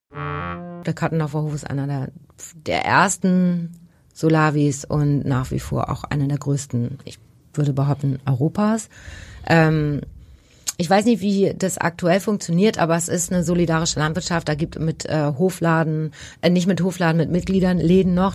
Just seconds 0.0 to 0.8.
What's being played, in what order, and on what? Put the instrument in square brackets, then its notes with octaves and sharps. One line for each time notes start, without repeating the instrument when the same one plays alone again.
[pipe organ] F2 [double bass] D3
[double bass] F3